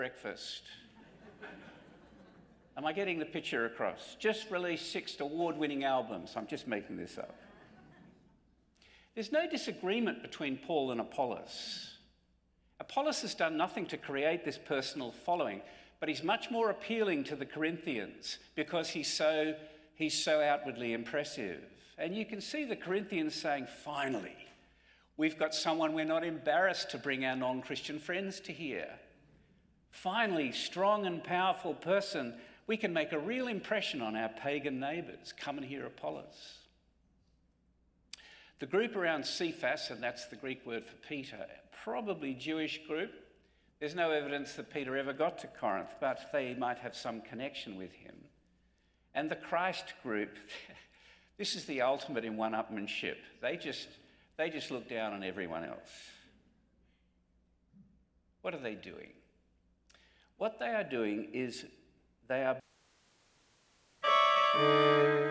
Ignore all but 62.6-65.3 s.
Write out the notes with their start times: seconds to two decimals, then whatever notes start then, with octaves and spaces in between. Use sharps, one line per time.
64.04 C#5 D5 E5
64.54 D3 D#4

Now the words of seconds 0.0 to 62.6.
breakfast. Am I getting the picture across? Just released six award winning albums. I'm just making this up. There's no disagreement between Paul and Apollos. Apollos has done nothing to create this personal following, but he's much more appealing to the Corinthians because he's so, he's so outwardly impressive. And you can see the Corinthians saying, finally, we've got someone we're not embarrassed to bring our non Christian friends to hear. Finally, strong and powerful person, we can make a real impression on our pagan neighbours. Come and hear Apollos. The group around Cephas, and that's the Greek word for Peter, probably Jewish group. There's no evidence that Peter ever got to Corinth, but they might have some connection with him. And the Christ group, this is the ultimate in one upmanship. They just, they just look down on everyone else. What are they doing? What they are doing is they are